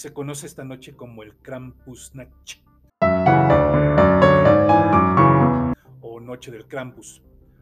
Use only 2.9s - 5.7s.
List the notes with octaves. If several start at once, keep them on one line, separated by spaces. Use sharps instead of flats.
F#2 E5
C#3 E3 F#5
D2 D5
D3
F#2 D5
D3 C#5
G#2 D5
E3 G#5
F#2 D6
C#3 E3 C#6
E2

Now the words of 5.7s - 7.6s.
o Noche del Krampus.